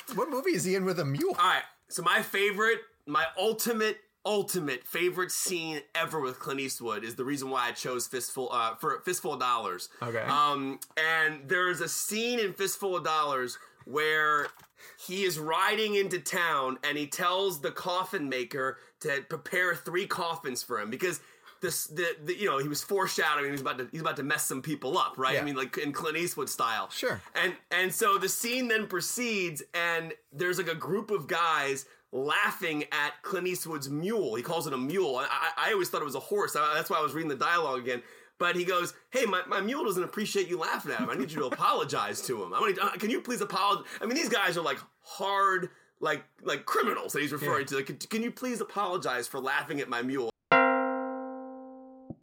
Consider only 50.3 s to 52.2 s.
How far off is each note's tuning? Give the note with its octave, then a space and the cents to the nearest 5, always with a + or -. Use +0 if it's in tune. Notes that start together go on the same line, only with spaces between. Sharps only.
C4 +0 A#4 +30 F5 -35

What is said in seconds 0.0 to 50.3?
What, what movie is he in with a mule? All right. So my favorite, my ultimate, ultimate favorite scene ever with Clint Eastwood is the reason why I chose Fistful uh, for Fistful of Dollars. Okay. Um, and there's a scene in Fistful of Dollars where he is riding into town and he tells the coffin maker to prepare three coffins for him because. This, the, the, you know, he was foreshadowing. He's about to, he's about to mess some people up, right? Yeah. I mean, like in Clint Eastwood style. Sure. And and so the scene then proceeds, and there's like a group of guys laughing at Clint Eastwood's mule. He calls it a mule. I, I, I always thought it was a horse. I- that's why I was reading the dialogue again. But he goes, "Hey, my, my mule doesn't appreciate you laughing at him. I need you to apologize to him. I want uh, can you please apologize? I mean, these guys are like hard." Like like criminals that he's referring to. Like, can, can you please apologize for laughing at my mule?